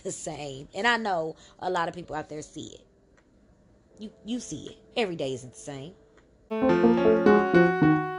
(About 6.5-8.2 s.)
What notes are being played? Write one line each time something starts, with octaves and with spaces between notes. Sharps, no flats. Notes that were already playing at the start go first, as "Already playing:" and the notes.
Already playing: A3
C4
F3
A#3
C#4
A3
G#3 F#4
F3 F#4
D#3 F#4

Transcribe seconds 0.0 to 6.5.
the same, and I know a lot of people out there see it. You you see it. Every day isn't the same.